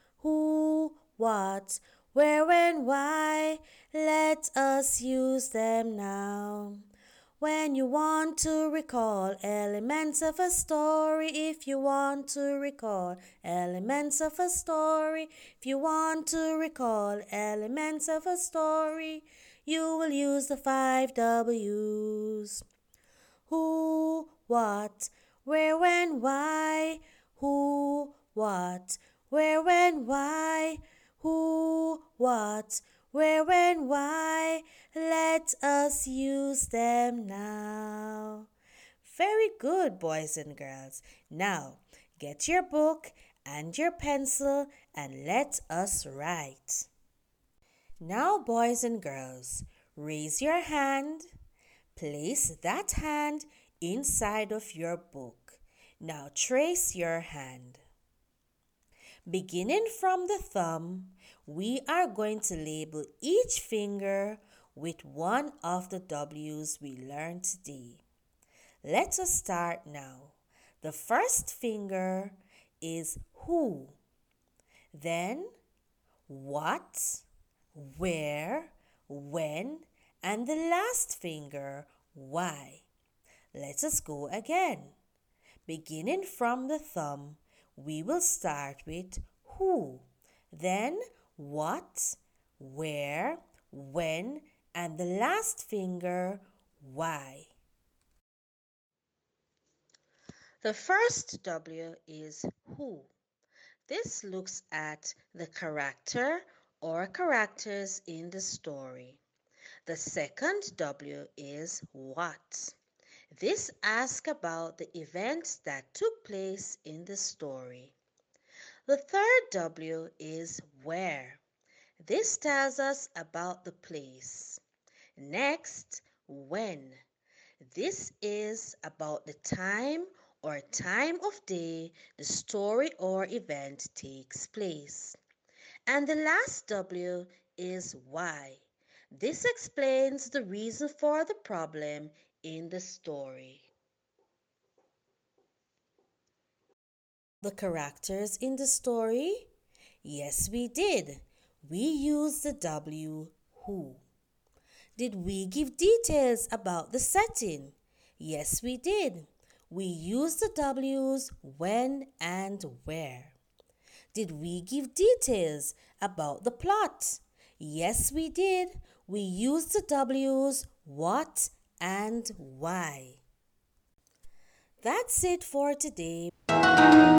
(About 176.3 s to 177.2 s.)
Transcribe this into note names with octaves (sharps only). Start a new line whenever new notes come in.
E2 E5
F#4
E2 D#4
D#4